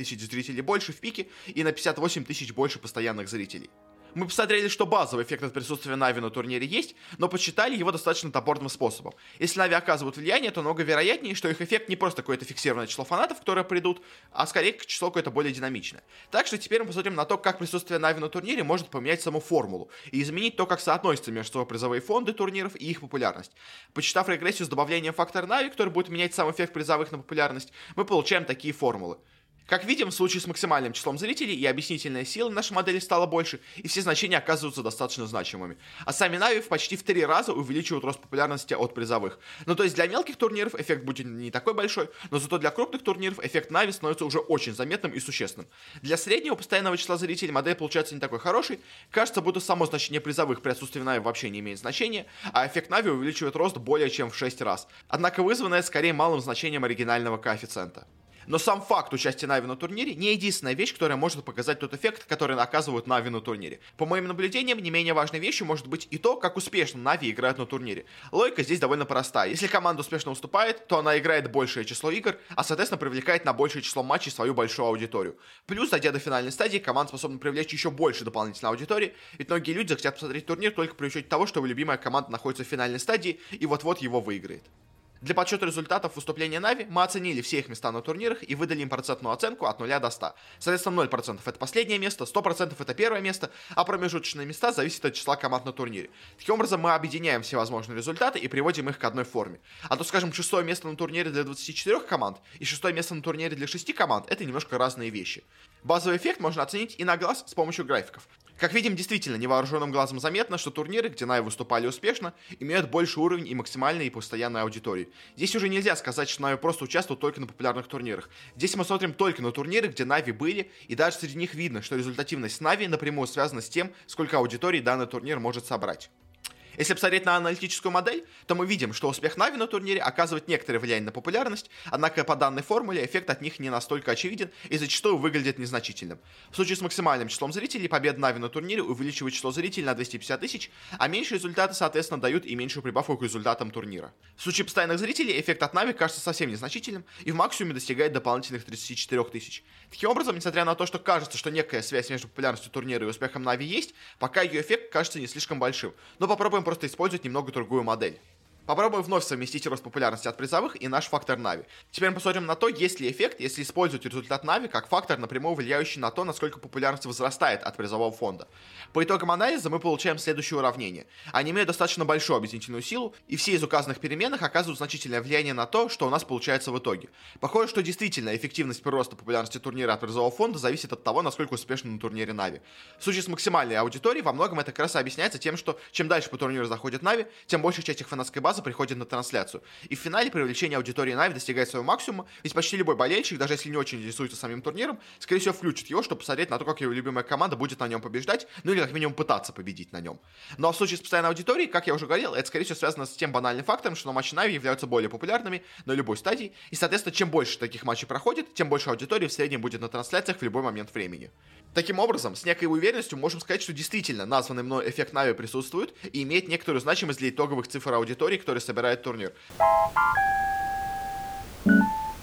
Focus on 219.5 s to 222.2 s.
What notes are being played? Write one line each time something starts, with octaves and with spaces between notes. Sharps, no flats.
E5 G#5 A#5 C6
A5 B5 C6 D6 F6
G5 G#6
G3 A3 C#4 F#6
A5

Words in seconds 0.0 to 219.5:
тысяч зрителей больше в пике и на 58 тысяч больше постоянных зрителей. Мы посмотрели, что базовый эффект от присутствия Нави на турнире есть, но посчитали его достаточно топорным способом. Если Нави оказывают влияние, то много вероятнее, что их эффект не просто какое-то фиксированное число фанатов, которые придут, а скорее число какое-то более динамичное. Так что теперь мы посмотрим на то, как присутствие Нави на турнире может поменять саму формулу и изменить то, как соотносятся между собой призовые фонды турниров и их популярность. Почитав регрессию с добавлением фактора Нави, который будет менять сам эффект призовых на популярность, мы получаем такие формулы. Как видим, в случае с максимальным числом зрителей и объяснительная сила нашей модели стала больше, и все значения оказываются достаточно значимыми. А сами Нави в почти в три раза увеличивают рост популярности от призовых. Ну то есть для мелких турниров эффект будет не такой большой, но зато для крупных турниров эффект Нави становится уже очень заметным и существенным. Для среднего постоянного числа зрителей модель получается не такой хорошей, кажется, будто само значение призовых при отсутствии Нави вообще не имеет значения, а эффект Нави увеличивает рост более чем в 6 раз. Однако вызванное скорее малым значением оригинального коэффициента. Но сам факт участия Нави на турнире не единственная вещь, которая может показать тот эффект, который оказывают Нави на турнире. По моим наблюдениям, не менее важной вещью может быть и то, как успешно Нави играют на турнире. Логика здесь довольно простая. Если команда успешно выступает, то она играет большее число игр, а соответственно привлекает на большее число матчей свою большую аудиторию. Плюс, дойдя до финальной стадии, команда способна привлечь еще больше дополнительной аудитории, ведь многие люди захотят посмотреть турнир только при учете того, что любимая команда находится в финальной стадии и вот-вот его выиграет. Для подсчета результатов выступления Нави мы оценили все их места на турнирах и выдали им процентную оценку от 0 до 100. Соответственно, 0% это последнее место, 100% это первое место, а промежуточные места зависят от числа команд на турнире. Таким образом, мы объединяем все возможные результаты и приводим их к одной форме. А то, скажем, шестое место на турнире для 24 команд и шестое место на турнире для 6 команд это немножко разные вещи. Базовый эффект можно оценить и на глаз с помощью графиков. Как видим, действительно, невооруженным глазом заметно, что турниры, где Нави выступали успешно, имеют больше уровень и максимальной и постоянной аудитории. Здесь уже нельзя сказать, что Нави просто участвуют только на популярных турнирах. Здесь мы смотрим только на турниры, где Нави были, и даже среди них видно, что результативность Нави напрямую связана с тем, сколько аудитории данный турнир может собрать. Если посмотреть на аналитическую модель, то мы видим, что успех Нави на турнире оказывает некоторое влияние на популярность, однако по данной формуле эффект от них не настолько очевиден и зачастую выглядит незначительным. В случае с максимальным числом зрителей победа Нави на турнире увеличивает число зрителей на 250 тысяч, а меньшие результаты, соответственно, дают и меньшую прибавку к результатам турнира. В случае постоянных зрителей эффект от Нави кажется совсем незначительным и в максимуме достигает дополнительных 34 тысяч. Таким образом, несмотря на то, что кажется, что некая связь между популярностью турнира и успехом Нави есть, пока ее эффект кажется не слишком большим. Но попробуем просто использовать немного другую модель. Попробуем вновь совместить рост популярности от призовых и наш фактор Нави. Теперь мы посмотрим на то, есть ли эффект, если использовать результат Нави как фактор, напрямую влияющий на то, насколько популярность возрастает от призового фонда. По итогам анализа мы получаем следующее уравнение. Они имеют достаточно большую объяснительную силу, и все из указанных переменных оказывают значительное влияние на то, что у нас получается в итоге. Похоже, что действительно эффективность прироста популярности турнира от призового фонда зависит от того, насколько успешно на турнире Нави. В случае с максимальной аудиторией во многом это как раз объясняется тем, что чем дальше по турниру заходит Нави, тем большая часть их фанатской базы приходит на трансляцию. И в финале привлечение аудитории Нави достигает своего максимума, ведь почти любой болельщик, даже если не очень интересуется самим турниром, скорее всего включит его, чтобы посмотреть на то, как его любимая команда будет на нем побеждать, ну или как минимум пытаться победить на нем. Но в случае с постоянной аудиторией, как я уже говорил, это скорее всего связано с тем банальным фактором, что матчи Нави являются более популярными на любой стадии, и соответственно, чем больше таких матчей проходит, тем больше аудитории в среднем будет на трансляциях в любой момент времени. Таким образом, с некой уверенностью можем сказать, что действительно названный мной эффект Нави присутствует и имеет некоторую значимость для итоговых цифр аудитории, которые собирает турнир.